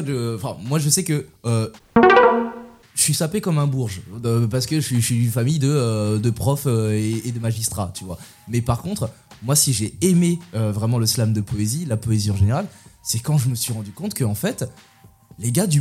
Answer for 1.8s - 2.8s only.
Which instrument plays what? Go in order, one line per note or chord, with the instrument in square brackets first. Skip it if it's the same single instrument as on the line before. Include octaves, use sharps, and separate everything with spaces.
[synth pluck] A#3
F#4
G4
B4
A#3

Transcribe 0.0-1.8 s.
de, enfin, moi je sais que euh,